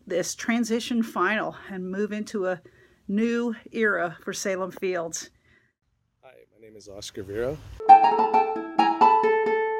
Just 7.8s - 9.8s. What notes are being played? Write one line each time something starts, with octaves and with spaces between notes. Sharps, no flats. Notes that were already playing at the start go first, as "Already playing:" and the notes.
Already playing: A4
E4 G5 A5
G#5 A#5
A4
A5 B5
A4 G5 A5
E4
E4 G#5 A#5
A4 A5 B5
A4
A4